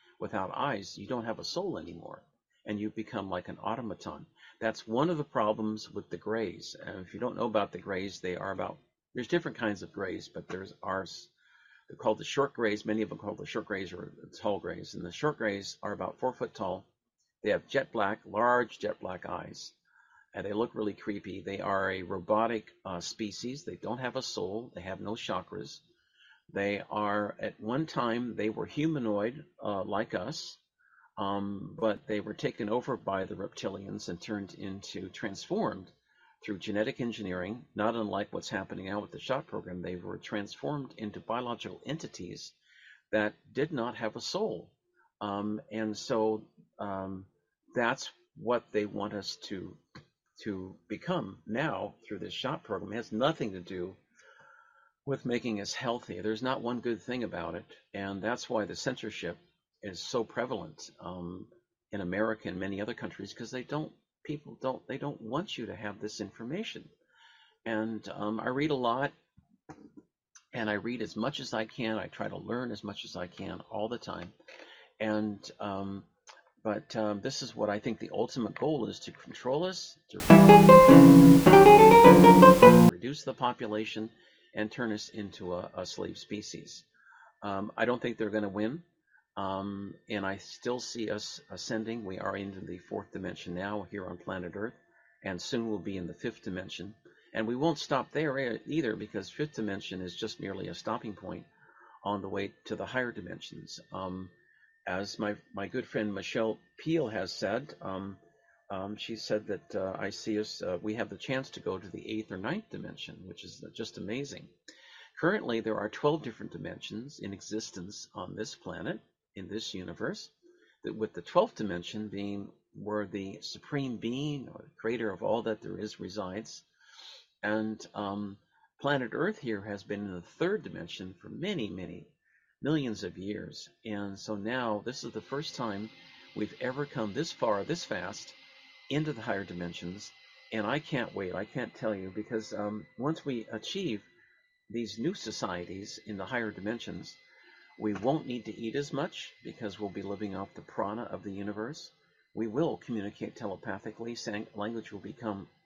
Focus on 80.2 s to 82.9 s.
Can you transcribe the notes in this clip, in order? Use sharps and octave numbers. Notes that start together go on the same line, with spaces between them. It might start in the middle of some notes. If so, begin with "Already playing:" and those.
G2 E3 G3 E4
G#4
C5
F2 C#3 E3
F#2 D#3 F#3
G4
G#4
A4
A#4
F#2 D3 F3 B4
A#4
C5
A#2 F3 B4